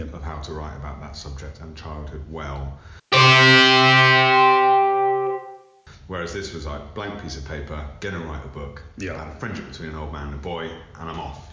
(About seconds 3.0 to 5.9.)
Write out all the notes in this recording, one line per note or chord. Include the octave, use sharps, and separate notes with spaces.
G4 C5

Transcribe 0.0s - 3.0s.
of how to write about that subject and childhood well.